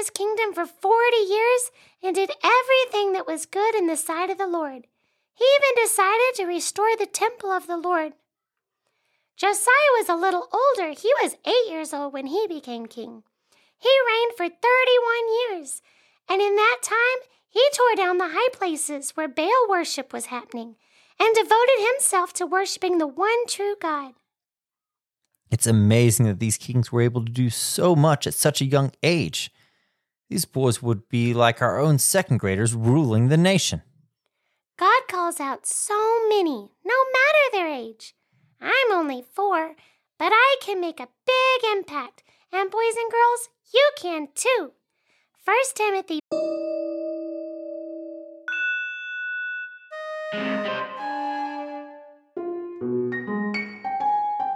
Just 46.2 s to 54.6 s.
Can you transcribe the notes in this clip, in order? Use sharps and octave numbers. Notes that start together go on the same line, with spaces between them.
E4 D5 D#5
F#6 E7
D#5
C3 G#3
G3 C5
D4 G#5
F4
B2
A#6
G#3
C#7
G5
G#5
G5